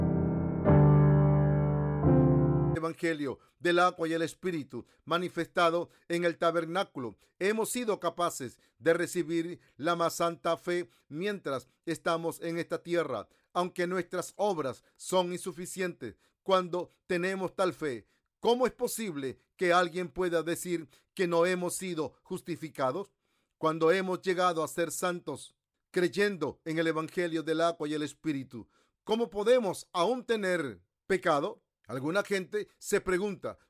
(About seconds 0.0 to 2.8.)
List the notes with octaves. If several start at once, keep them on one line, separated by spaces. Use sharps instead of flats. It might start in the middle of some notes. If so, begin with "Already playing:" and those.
Already playing: F1 E2 C3 G3
D2 D3 G3 D4
D2 C3 F3 C4